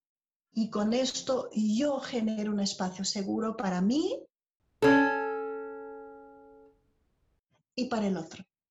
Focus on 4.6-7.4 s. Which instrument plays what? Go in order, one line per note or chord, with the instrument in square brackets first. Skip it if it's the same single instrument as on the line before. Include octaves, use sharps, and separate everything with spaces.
[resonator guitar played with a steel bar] C#4 A4